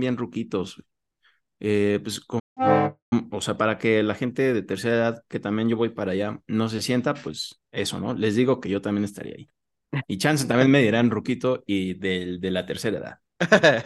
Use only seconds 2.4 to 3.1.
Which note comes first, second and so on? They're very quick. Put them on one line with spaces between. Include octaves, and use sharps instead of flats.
C4 G#2 D3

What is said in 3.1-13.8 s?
o sea, para que la gente de tercera edad, que también yo voy para allá, no se sienta, pues eso, ¿no? Les digo que yo también estaría ahí. Y chance también me dirán ruquito y de, de la tercera edad.